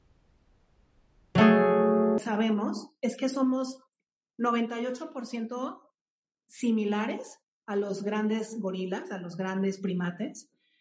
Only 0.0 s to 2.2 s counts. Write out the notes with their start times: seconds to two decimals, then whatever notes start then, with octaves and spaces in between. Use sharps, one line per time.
1.35 F#3
1.38 A3
1.41 G#4